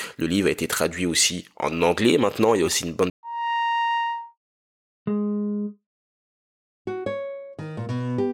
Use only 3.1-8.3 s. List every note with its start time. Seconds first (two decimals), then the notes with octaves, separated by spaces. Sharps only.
3.26 A#5
5.07 G#3
6.87 F#4
7.06 C#5
7.59 D#3
7.77 A#2
7.89 B2
8.18 G4